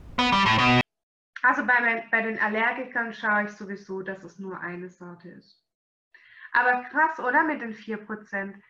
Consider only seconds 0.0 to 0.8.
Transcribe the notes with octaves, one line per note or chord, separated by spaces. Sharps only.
B3
G3
A2
B2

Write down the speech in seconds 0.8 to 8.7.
Also bei, bei den Allergikern schaue ich sowieso, dass es nur eine Sorte ist. Aber krass, oder? Mit den 4%.